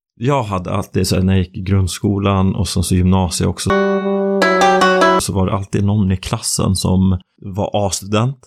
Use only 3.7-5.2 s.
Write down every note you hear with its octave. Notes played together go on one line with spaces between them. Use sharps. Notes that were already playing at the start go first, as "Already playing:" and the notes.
Already playing: G3 F#4
G3
F#3 E4
G4
F#3 F#4
E4